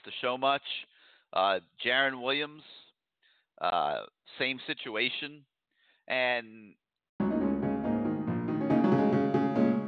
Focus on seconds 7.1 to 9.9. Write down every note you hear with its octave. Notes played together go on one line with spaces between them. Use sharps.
C#2 F#3
A#3 D#4
C#2 G#3 C#4
C#3 G#3 C#4
G#2 A#3 D#4
D#3
A#1
D#3
C#4
C#3 A#3 D#4
F#3
C#3
G#3
C#3
C#3
A#2 G#3 C#4